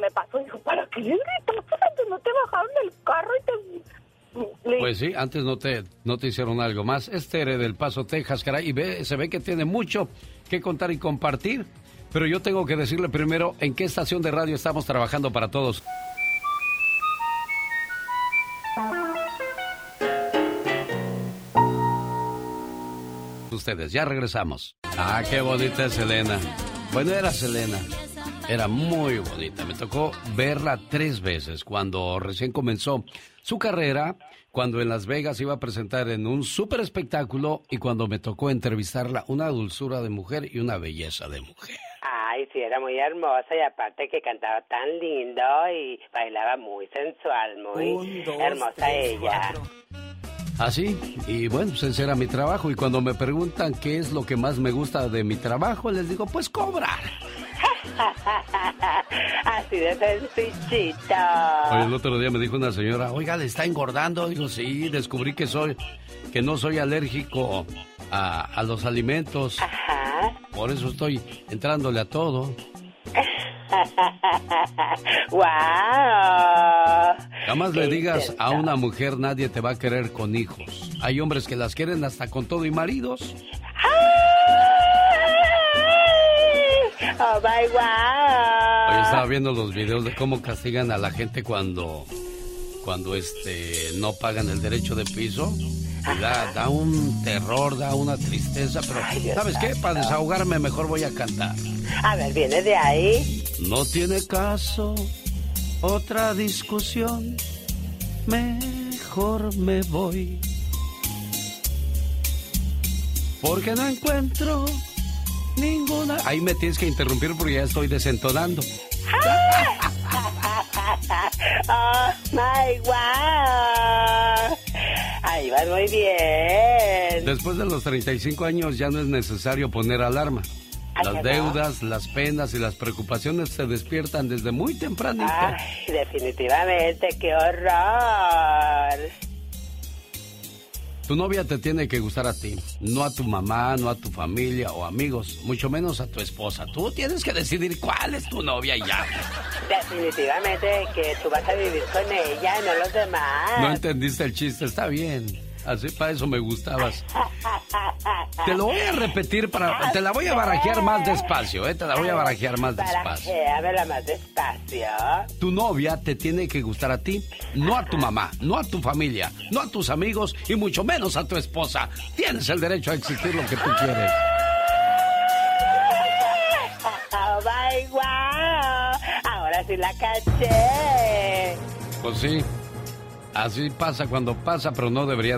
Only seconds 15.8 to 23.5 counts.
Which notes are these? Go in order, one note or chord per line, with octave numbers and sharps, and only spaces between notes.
F#5
D7
D6
D#7
E7
D#6
A#5
C#7
A#6
F#6
B5
D7
A5
A3
F4
E4
E5
A#5
C5
F#5
G#4 C5 C#5 F5
D#4 F4 G#4 A4 C#5 E5
C#2 F4 G4 G#4 E5
B1 B2 A#4
B1 A#5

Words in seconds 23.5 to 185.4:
ustedes. Ya regresamos. Ah, qué bonita es Selena. Bueno, era Selena. Era muy bonita. Me tocó verla tres veces cuando recién comenzó su carrera, cuando en Las Vegas iba a presentar en un super espectáculo y cuando me tocó entrevistarla, una dulzura de mujer y una belleza de mujer. Ay, sí, era muy hermosa y aparte que cantaba tan lindo y bailaba muy sensual, muy Un, dos, hermosa tres, ella. Así, y bueno, pues ese era mi trabajo. Y cuando me preguntan qué es lo que más me gusta de mi trabajo, les digo, pues cobrar. Así de sencillito. Oye, el otro día me dijo una señora, oiga, ¿le está engordando? Digo, sí, descubrí que soy, que no soy alérgico a, a los alimentos. Por eso estoy entrándole a todo. ¡Wow! Jamás le digas a una mujer nadie te va a querer con hijos. Hay hombres que las quieren hasta con todo y maridos. ¡Oh, my wow! Hoy estaba viendo los videos de cómo castigan a la gente cuando, cuando este, no pagan el derecho de piso. Y da, da un terror, da una tristeza, pero ¿sabes qué? Para desahogarme mejor voy a cantar. A ver, viene de ahí. No tiene caso otra discusión, mejor me voy. Porque no encuentro ninguna... Ahí me tienes que interrumpir porque ya estoy desentonando. ¡Oh, my wow! Ahí vas muy bien. Después de los 35 años ya no es necesario poner alarma. ¿A Las deudas, las penas y las preocupaciones se despiertan desde muy tempranito. Ay, definitivamente, qué horror. Tu novia te tiene que gustar a ti, no a tu mamá, no a tu familia o amigos, mucho menos a tu esposa. Tú tienes que decidir cuál es tu novia y ya. Definitivamente que tú vas a vivir con ella, no los demás. No entendiste el chiste, está bien. Así para eso me gustabas. Te lo voy a repetir para. Te la voy a barajear más despacio, ¿eh? Te la voy a barajear más despacio. Barajéamela más despacio. Tu novia te tiene que gustar a ti, no a tu mamá, no a tu familia, no a tus amigos y mucho menos a tu esposa. Tienes el derecho a exigir lo que tú quieres. Oh my wow. Ahora sí la caché. Pues sí, así pasa cuando pasa, pero no debería